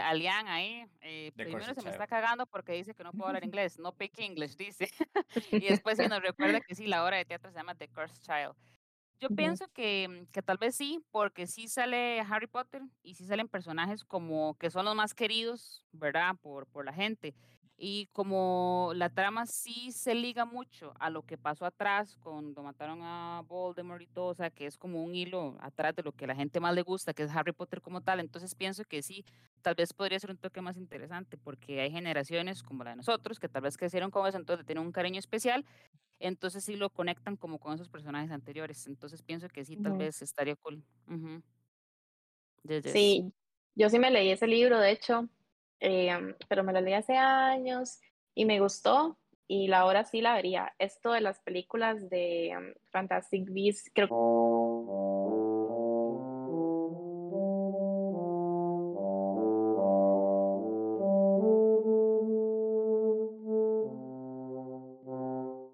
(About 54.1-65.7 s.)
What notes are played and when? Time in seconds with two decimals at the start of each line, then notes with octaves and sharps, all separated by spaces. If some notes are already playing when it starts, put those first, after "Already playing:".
Already playing: A#2
54.85 G2
55.25 A2
55.66 A#2
56.07 C3
56.49 E3
56.89 F3
57.30 G3
57.71 G3
58.11 F3
58.93 G2
59.34 A2
59.75 G2
60.15 G2
60.56 A2
60.97 G3
61.38 A3
61.79 A3
62.19 A3
63.42 A3
63.83 C3
65.05 C3